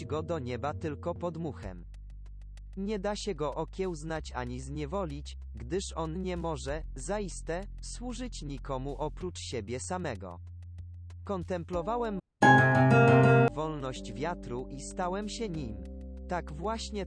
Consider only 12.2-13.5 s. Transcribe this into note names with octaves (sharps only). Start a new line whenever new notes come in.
C3 G#5
C3
C3
A#3
C3
A#3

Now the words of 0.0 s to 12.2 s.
go do nieba tylko podmuchem. Nie da się go okiełznać ani zniewolić, gdyż on nie może, zaiste, służyć nikomu oprócz siebie samego. Kontemplowałem